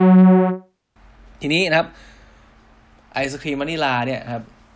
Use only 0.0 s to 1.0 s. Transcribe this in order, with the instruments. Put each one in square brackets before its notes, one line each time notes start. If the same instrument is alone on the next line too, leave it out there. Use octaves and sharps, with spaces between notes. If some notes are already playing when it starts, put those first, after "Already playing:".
Already playing: [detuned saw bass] F#3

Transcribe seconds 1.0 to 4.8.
ทีนี้นะครับไอศครีมวานิลาเนี่ยครับ